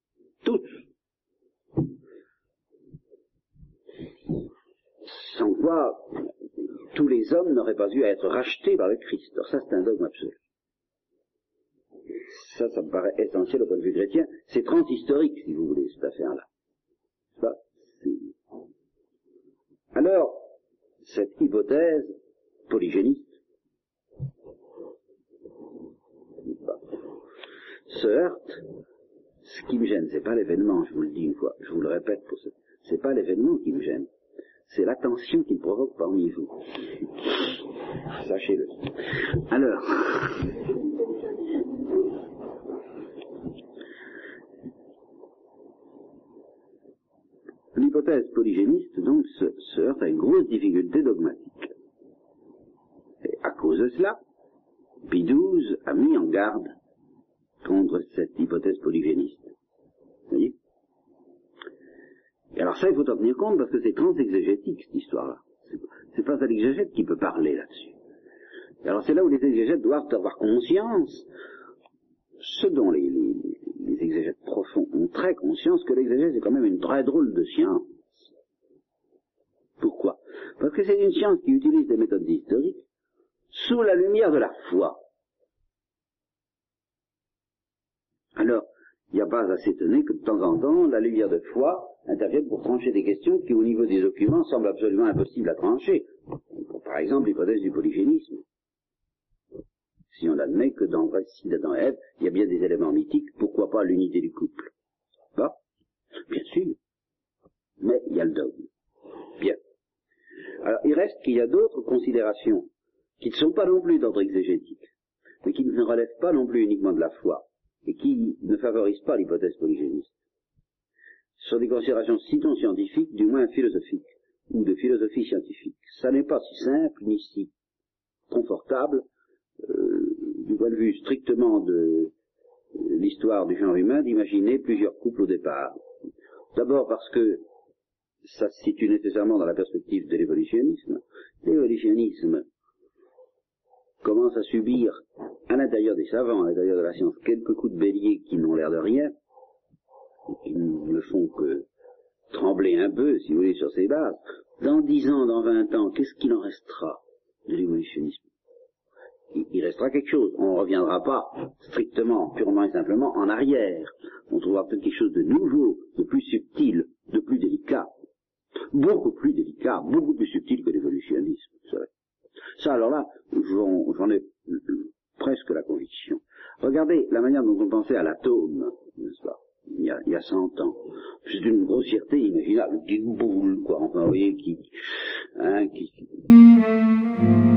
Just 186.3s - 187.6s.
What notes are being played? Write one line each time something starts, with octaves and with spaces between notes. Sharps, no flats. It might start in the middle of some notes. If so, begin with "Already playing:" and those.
Already playing: A#3
A3
G#2 F3 A3 A#3